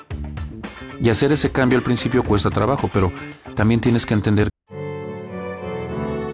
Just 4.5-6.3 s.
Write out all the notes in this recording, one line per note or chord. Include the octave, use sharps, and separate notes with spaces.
G2 D3 F#3 A4 C5
A2 F#3
F#2 F#3 B4 D5
E2 B2 F#3 A4 C5
D2 C3 E3 F#4 A4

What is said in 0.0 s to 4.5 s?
Y hacer ese cambio al principio cuesta trabajo, pero también tienes que entender